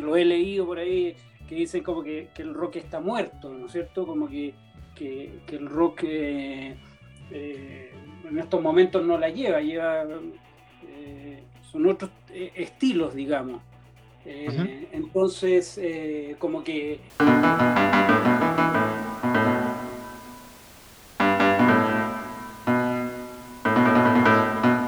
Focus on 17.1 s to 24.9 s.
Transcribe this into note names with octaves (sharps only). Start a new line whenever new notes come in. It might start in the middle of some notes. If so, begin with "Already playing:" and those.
D3
B2
E3
B2
G2
G2
A2
B2
E3
E3
A2
B2
A2
B2
G2
G2
B2
A2
B2
A2
B2
A2
B2
A2
B2
A2
B2